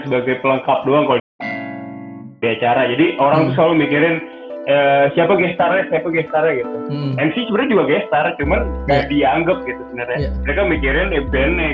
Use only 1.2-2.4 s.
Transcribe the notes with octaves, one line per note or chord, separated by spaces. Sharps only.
C2 A2 A3 C#4 E5 F5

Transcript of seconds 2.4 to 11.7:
di acara jadi orang hmm. tuh selalu mikirin uh, siapa gestarnya siapa gestarnya gitu hmm. MC sebenarnya juga gestar cuman nggak yeah. dianggap gitu sebenarnya yeah. mereka mikirin ya bandnya